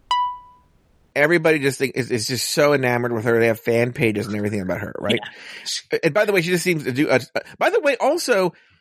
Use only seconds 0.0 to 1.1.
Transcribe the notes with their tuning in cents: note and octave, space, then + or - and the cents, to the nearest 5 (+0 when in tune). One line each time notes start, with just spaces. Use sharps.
B5 +0